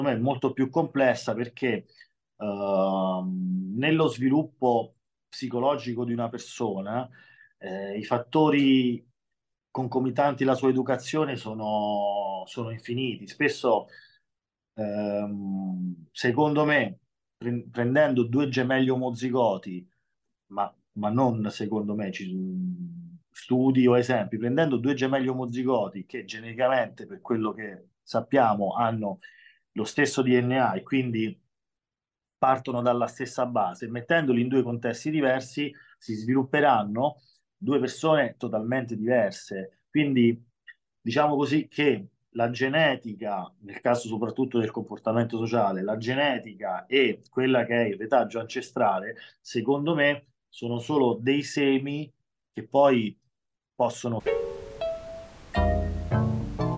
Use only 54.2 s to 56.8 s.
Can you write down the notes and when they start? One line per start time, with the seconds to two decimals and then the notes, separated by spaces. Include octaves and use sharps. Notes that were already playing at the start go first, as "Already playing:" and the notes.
54.26 G4 A4 A#4 C#5
54.81 E5
55.54 G#1 E2 G3 D#5 F5 A#6
56.11 F#2 A#2 D3 A3
56.41 G1
56.59 B1 B2 E3 A5 C6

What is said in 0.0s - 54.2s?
me, è molto più complessa perché ehm, nello sviluppo psicologico di una persona, eh, i fattori concomitanti alla sua educazione sono, sono infiniti. Spesso, ehm, secondo me, pre- prendendo due gemelli omozigoti, ma, ma non secondo me, ci, studi o esempi, prendendo due gemelli omozigoti che geneticamente, per quello che sappiamo, hanno lo stesso DNA e quindi partono dalla stessa base, mettendoli in due contesti diversi, si svilupperanno due persone totalmente diverse. Quindi diciamo così che la genetica, nel caso soprattutto del comportamento sociale, la genetica e quella che è il retaggio ancestrale, secondo me sono solo dei semi che poi possono